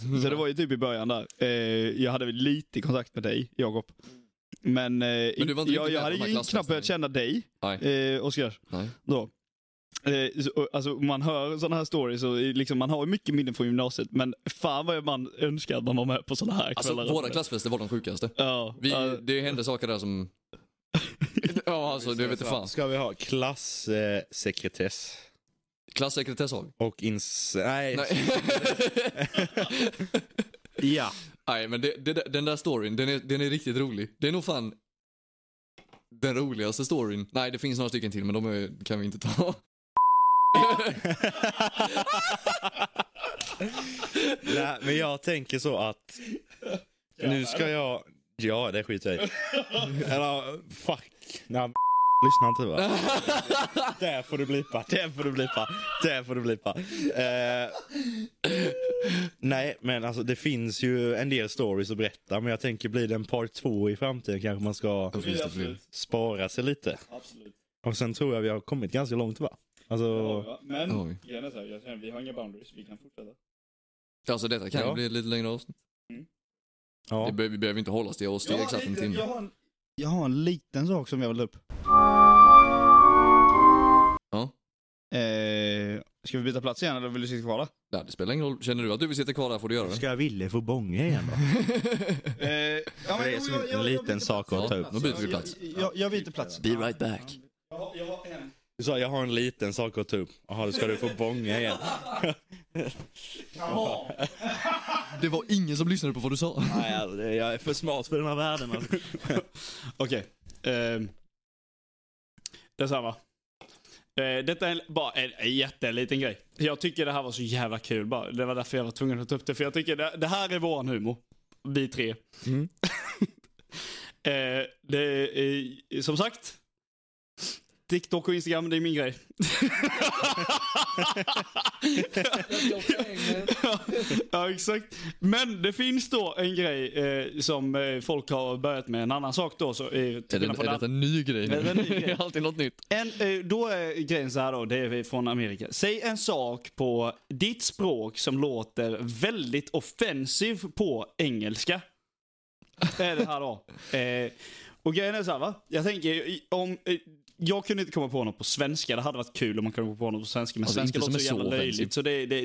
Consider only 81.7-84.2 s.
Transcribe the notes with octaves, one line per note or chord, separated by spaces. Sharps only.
G#3 C#4 F#4 D6
A#3 C#4 F4
A#3 D4 F#4 C#6
C4 D#4 G4 C6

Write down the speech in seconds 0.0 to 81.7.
Så det var ju typ i början där. Eh, jag hade väl lite kontakt med dig, Jakob. Men, eh, Men du var inte jag, jag hade ju knappt börjat känna dig, Nej. eh, Oskar. Nej. Då. Eh, så, alltså, man hör sådana här stories och liksom, man har ju mycket minnen från gymnasiet, men fan vad man önskar att man var med på sådana här Alltså kvällar. våra klassfester var de sjukaste. Ja, Vi, ja, det hände saker där som... ja alltså det vet fan. Ska vi ha? Klassekretess har vi. och ins... Nej. Nej. Ja. Nej men det, det, den där storyn, den är, den är riktigt rolig. Det är nog fan den roligaste storyn. Nej det finns några stycken till men de är, kan vi inte ta. Nej, men jag tänker så att nu ska jag... Ja, det skiter jag i. Eller fuck. Nej, lyssna inte va? Där får du blipa, där får du blipa, där får du blipa. Eh, nej, men alltså det finns ju en del stories att berätta, men jag tänker blir det en part två i framtiden kanske man ska spara sig lite. Absolut. Och sen tror jag vi har kommit ganska långt va? Alltså, Ja, men Oj. grejen är så här, jag känner, vi har inga boundaries, vi kan fortsätta. Alltså detta kan Ja. bli ett lite längre avsnitt. ja. Det be- vi behöver inte hålla oss till oss till exakt en timme. jag, har en, jag har en liten sak som jag vill upp.